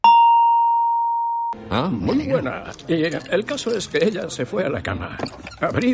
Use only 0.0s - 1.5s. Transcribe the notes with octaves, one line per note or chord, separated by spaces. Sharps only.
A#5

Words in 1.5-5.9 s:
Ah, Muy buena. Y el caso es que ella se fue a la cama. Abrí